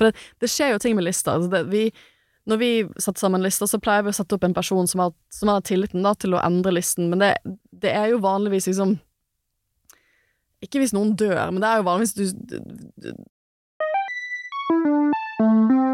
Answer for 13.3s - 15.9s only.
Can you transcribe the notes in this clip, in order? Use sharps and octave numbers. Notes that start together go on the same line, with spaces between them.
D#5
G5
B6
C#6
E4
D4
A5
A3
C4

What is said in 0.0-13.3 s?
For det, det skjer jo ting med lister. Altså det, vi, når vi setter sammen lister, så pleier vi å sette opp en person som har, som har tilliten da, til å endre listen, men det, det er jo vanligvis liksom Ikke hvis noen dør, men det er jo vanligvis du